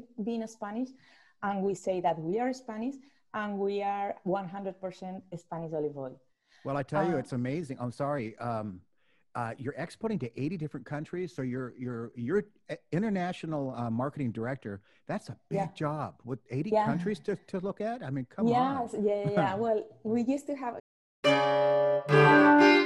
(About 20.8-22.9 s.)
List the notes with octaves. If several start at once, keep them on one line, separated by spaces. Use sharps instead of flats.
C#3 D5
A2 D3 G#3 G4
D4
F4 G4